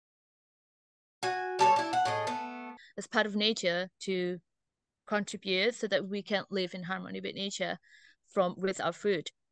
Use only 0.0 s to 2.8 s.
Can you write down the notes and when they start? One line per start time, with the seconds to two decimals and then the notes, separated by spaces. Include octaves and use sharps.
1.23 F#4 G#5
1.59 G3 A4 B4 C#5
1.76 D4 E4
1.93 F#5
2.05 A2 G#4 D#5
2.27 A3 B3